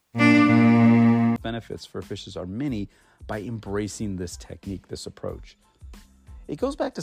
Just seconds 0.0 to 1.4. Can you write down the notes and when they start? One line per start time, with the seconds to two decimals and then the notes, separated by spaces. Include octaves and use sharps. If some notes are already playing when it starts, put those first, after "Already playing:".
0.15 A#2 D4
0.46 A#2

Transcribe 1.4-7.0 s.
benefits for fishes are many by embracing this technique, this approach. It goes back to